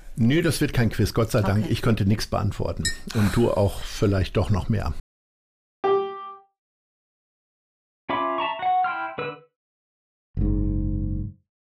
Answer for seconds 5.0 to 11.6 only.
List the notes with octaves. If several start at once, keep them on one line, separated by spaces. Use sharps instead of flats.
G4
C#4 F4 E5 B5 D6
E5 A5 A#5 C#6
F#4 F#5
E4 G5 C6 F6
D3 B4 E6
F#1 G#2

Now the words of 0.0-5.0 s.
Nö, das wird kein Quiz, Gott sei Dank. Okay. Ich konnte nichts beantworten. Und du auch vielleicht doch noch mehr.